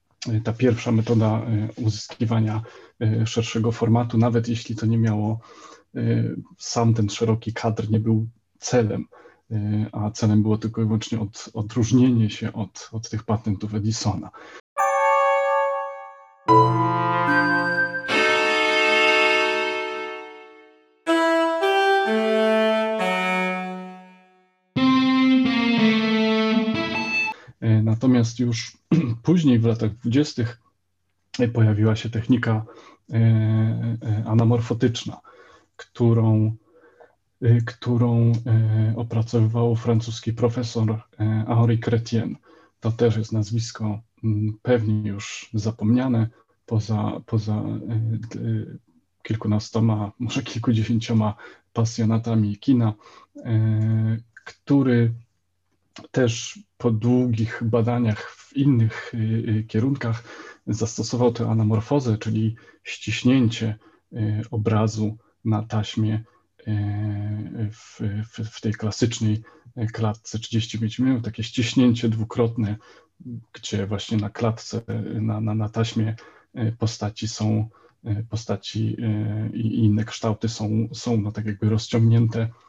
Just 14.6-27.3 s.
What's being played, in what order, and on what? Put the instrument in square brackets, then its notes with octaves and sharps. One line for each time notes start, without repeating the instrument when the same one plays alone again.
[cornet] C#5 [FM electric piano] G5 A5 D6
[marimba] B2 E4 A4 [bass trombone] F3 [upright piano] B5
[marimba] D4 [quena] G6
[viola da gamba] D#4 F#4 A4
[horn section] E4
G4
A3
F#3
[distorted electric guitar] C4
A#3
A3
E4
A5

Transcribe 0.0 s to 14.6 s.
ta pierwsza metoda uzyskiwania szerszego formatu, nawet jeśli to nie miało, sam ten szeroki kadr nie był celem Y, a celem było tylko i wyłącznie od, odróżnienie się od, od tych patentów Edisona.